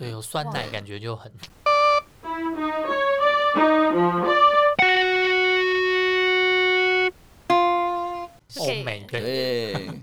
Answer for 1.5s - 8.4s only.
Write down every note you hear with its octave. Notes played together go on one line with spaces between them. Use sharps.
D5
E4
D#4
C#5
D5
D#4
F3
D5
F#4 F#5
F4